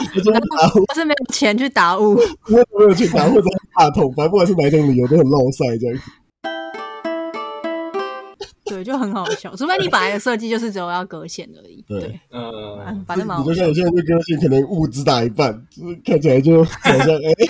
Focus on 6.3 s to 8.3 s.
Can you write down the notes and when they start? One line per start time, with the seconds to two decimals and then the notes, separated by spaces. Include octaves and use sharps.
6.44 E4 G5
6.74 A4 D5
7.05 E4
7.34 A4 D5
7.64 E4
7.94 G4
7.99 C5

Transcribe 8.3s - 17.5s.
对，就很好笑。除非你本来的设计就是只有要割线而已。对对，嗯嗯，反正蛮好笑你就像。有些人就割线，可能雾只打一半，就是看起来就好像哎、